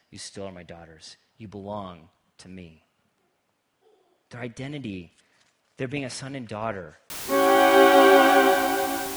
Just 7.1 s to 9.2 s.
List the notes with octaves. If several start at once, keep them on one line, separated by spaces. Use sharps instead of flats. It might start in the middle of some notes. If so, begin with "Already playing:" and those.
C#4 E4 G4 F#5 G5